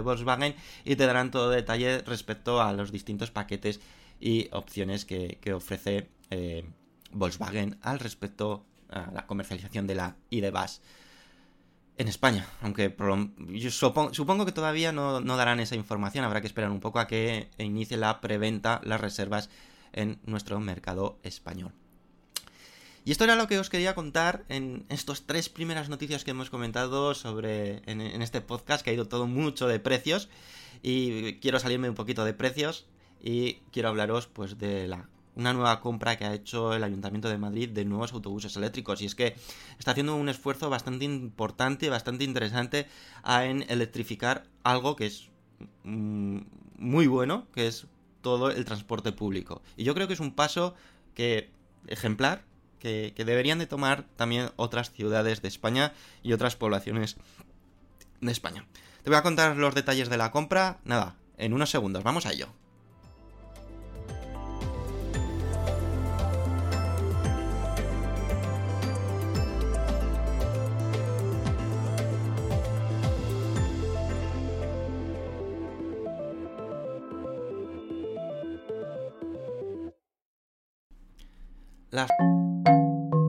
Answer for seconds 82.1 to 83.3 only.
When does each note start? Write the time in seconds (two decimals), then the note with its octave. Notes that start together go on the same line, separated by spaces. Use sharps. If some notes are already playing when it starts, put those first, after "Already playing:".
Already playing: F5
82.19 F3 C#4
82.66 D#3 C#4 F5
83.12 D#3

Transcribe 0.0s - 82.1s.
Volkswagen y te darán todo detalle respecto a los distintos paquetes y opciones que, que ofrece eh, Volkswagen al respecto a la comercialización de la ID Buzz en España. Aunque supongo, que todavía no, no darán esa información, habrá que esperar un poco a que inicie la preventa, las reservas en nuestro mercado español. Y esto era lo que os quería contar en estos tres primeras noticias que hemos comentado sobre en este podcast, que ha ido todo mucho de precios. Y quiero salirme un poquito de precios y quiero hablaros pues de la una nueva compra que ha hecho el Ayuntamiento de Madrid de nuevos autobuses eléctricos y es que está haciendo un esfuerzo bastante importante, bastante interesante en electrificar algo que es mm, muy bueno, que es todo el transporte público. Y yo creo que es un paso que ejemplar que, que deberían de tomar también otras ciudades de España y otras poblaciones de España. Te voy a contar los detalles de la compra, nada, en unos segundos, vamos a ello. Las